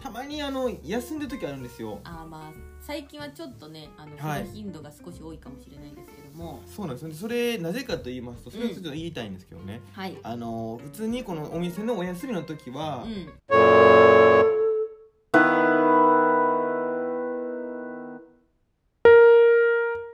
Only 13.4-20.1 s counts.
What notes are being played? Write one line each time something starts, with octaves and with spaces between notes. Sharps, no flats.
F#2 A#2 A4 C#5
D#3 B3 E4 B4
A#4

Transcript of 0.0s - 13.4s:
たまにあの休んでる時あるんですよ。あーまあ最近はちょっとねあの、はい。その頻度が少し多いかもしれないですけども。そうなんですよでそれなぜかと言いますとそれをちょっと言いたいんですけどね、はい。あの普通にこのお店のお休みの時は、うん。